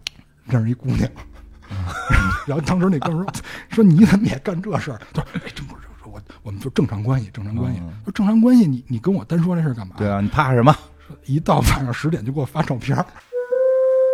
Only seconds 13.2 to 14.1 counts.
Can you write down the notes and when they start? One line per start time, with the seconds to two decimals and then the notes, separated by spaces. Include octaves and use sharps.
13.33 B4
13.52 C5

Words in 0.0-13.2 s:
认识一姑娘。然后当时那哥们儿说：“说你怎么也干这事儿？”他说：“哎，真不是，说我我们就正常关系，正常关系。说正常关系，你你跟我单说这事儿干嘛？对啊，你怕什么？说一到晚上十点就给我发照片，